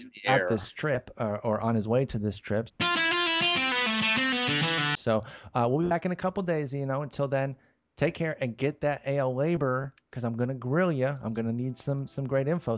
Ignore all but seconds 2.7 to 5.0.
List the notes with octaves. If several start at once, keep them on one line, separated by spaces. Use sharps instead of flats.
F4
E4
F4
E4
F4
C4
B3
A3
A3
C4
B3
D3
E3
D3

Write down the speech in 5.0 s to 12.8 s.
So uh, we'll be back in a couple days, Eno. Until then, take care and get that AL LABR because I'm gonna grill you. I'm gonna need some some great info.